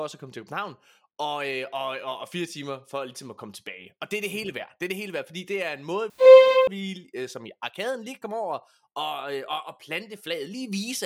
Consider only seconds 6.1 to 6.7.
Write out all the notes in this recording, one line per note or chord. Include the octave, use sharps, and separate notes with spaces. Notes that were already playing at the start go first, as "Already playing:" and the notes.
C5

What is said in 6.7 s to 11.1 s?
vi øh, som i arkaden lige kommer over og, øh, og, og plante flaget. Lige vise,